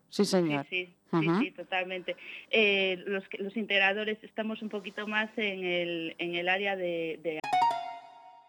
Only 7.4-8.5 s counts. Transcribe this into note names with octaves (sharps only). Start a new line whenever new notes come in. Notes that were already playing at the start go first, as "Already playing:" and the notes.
G#5
F#5
A#5
F5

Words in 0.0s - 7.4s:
Sí, señor. Sí, sí, sí, sí, totalmente. Eh, los, los integradores estamos un poquito más en el, en el área de, de